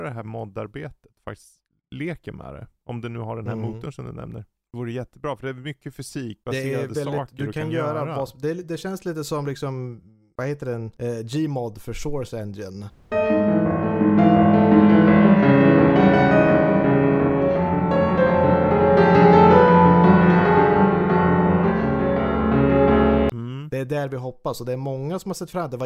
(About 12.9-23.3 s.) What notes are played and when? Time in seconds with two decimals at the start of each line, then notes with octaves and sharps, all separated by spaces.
13.12 A3 D#5
13.30 G#2
13.48 E3
13.65 G#1
13.83 A3
14.01 G#2
14.18 E3 F5
14.36 G#1
14.53 A3
14.72 G#2
14.90 E3
15.07 G#1
15.24 G3
15.43 C#3
15.61 E3
15.78 D#2
15.96 G3 F#5
16.13 C#3 F#5
16.31 E3 D#5
16.48 D#2
16.67 G3
16.84 C#3
17.02 E3
17.20 D#2
17.38 F#3
17.56 F2
17.73 D3
17.91 F1 C#5
18.08 F#3
18.17 C5
18.26 F2
18.44 D3
18.62 F1
18.71 G#4
18.79 F#3
18.97 F2 G4
19.14 D3 G#4
19.33 F1 A4
19.50 F3 B4
19.68 F2
19.85 D3
20.04 G1 F#4
20.21 F3
20.30 F#4
20.39 F2
20.45 G#4
20.57 D3 G4
20.75 G1
20.92 F3
21.10 F2 F#4
21.28 D3
21.45 G1
21.63 D2 G4
21.81 C#3
21.99 F#3
22.16 D2
22.34 D2
22.51 C#3
22.70 F#3 G#4
22.88 D2